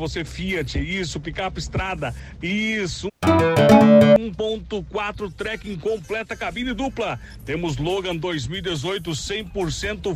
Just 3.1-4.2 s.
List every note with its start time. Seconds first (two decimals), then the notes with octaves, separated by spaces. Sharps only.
3.23 F#2 E4
3.39 E3
3.56 D3 A3
3.69 A3 C#4
3.81 D3
4.01 D3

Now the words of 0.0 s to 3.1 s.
você Fiat, isso, picape estrada, isso,